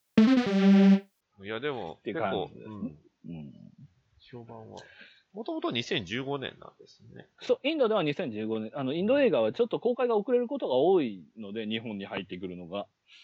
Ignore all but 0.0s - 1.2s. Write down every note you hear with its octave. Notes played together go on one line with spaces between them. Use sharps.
A3
C4
B3
G3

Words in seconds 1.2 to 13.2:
いや、でも、て結構うん。うん。評判は。もともと2015年なんですね。そう、インドでは2015年、あの、インド映画はちょっと公開が遅れることが多いので、日本に入ってくるのが。